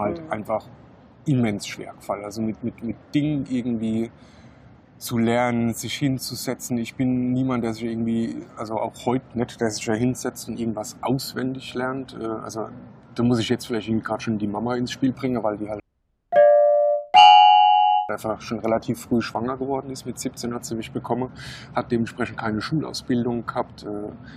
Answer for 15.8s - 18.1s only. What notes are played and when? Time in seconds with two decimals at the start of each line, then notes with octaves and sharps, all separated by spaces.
16.32 D5 F5
17.14 F#5 G#5 F7 F#7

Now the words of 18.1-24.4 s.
einfach schon relativ früh schwanger geworden ist. Mit 17 hat sie mich bekommen, hat dementsprechend keine Schulausbildung gehabt, äh,